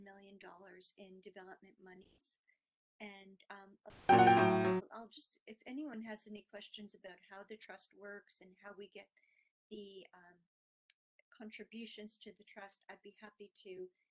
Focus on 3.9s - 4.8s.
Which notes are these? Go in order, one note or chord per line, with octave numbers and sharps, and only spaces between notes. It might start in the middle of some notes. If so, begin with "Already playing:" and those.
A#2 F#3 G5
F#5
G5
A2 F#3
F#3